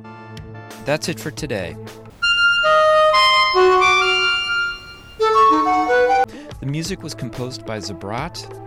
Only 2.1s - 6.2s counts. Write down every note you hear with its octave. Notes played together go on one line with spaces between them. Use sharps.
F6
F6
D#5
C6
F#4
D6
F6
A4
C#6
D#4
F#5
B4
G5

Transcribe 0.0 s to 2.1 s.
That's it for today.